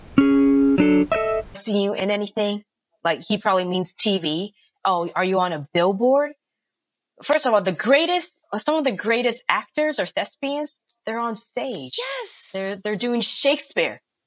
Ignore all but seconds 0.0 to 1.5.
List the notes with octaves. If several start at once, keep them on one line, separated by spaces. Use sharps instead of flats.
C#4 G#4
F#3 D4 A4
A4 C5 D#5 E5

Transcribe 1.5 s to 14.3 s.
seen you in anything? Like, he probably means TV. Oh, are you on a billboard? First of all, the greatest, some of the greatest actors or thespians, they're on stage. Yes. They're, they're doing Shakespeare.